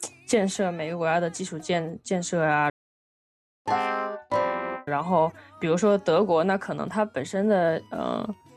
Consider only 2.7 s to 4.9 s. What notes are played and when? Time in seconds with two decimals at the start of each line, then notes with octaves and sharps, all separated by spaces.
3.67 G#3 C4 G4 F#5 A5
4.31 E2 F3 G3 C4 D5 B5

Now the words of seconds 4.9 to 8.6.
然后，比如说德国，那可能它本身的呃